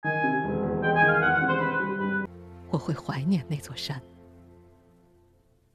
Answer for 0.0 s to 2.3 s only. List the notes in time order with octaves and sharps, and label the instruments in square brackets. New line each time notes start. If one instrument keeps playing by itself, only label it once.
[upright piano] D#3 [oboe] G#5
[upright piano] C3
E1
E2
[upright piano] G#3 [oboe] G5
[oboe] G#5
[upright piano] D#3
[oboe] F5
[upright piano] E2 [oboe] F#5
[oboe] F#5
[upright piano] C3
[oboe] C5
[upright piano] C4 [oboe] B4
[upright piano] G3
[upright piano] G2 [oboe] B4